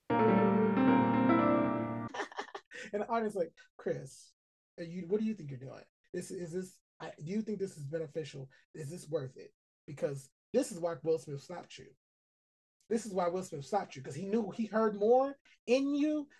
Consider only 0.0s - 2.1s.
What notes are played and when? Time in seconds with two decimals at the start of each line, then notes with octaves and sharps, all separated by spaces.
0.10 A#2 A#3
0.19 A3
0.28 G3
0.38 A3
0.77 C4
0.87 A#2 A#3
1.14 C4
1.29 E4
1.39 D4
1.64 A#2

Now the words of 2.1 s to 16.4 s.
and the audience like, Chris, you, what do you think you're doing? This is this. I, do you think this is beneficial? Is this worth it? Because this is why Will Smith slapped you. This is why Will Smith slapped you because he knew he heard more in you